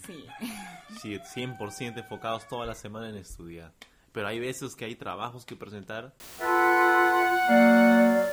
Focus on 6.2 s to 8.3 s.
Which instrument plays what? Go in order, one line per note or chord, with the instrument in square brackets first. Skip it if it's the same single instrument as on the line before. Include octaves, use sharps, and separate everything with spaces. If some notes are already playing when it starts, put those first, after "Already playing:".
[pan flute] F4 [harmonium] A4 B4 E5 [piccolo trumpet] F#5
[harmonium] F#3 F5 [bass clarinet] A#3 [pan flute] D5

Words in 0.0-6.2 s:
Sí. Sí, 100% enfocados toda la semana en estudiar. Pero hay veces que hay trabajos que presentar,